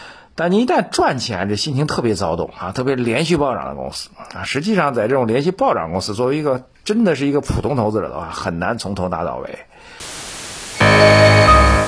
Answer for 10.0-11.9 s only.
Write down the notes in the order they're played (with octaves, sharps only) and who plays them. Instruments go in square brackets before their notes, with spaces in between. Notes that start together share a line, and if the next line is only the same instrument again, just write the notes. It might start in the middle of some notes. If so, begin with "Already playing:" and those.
[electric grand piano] G#1 [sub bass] G#2 [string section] G#4 D#5 C#7
[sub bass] C2 [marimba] D#6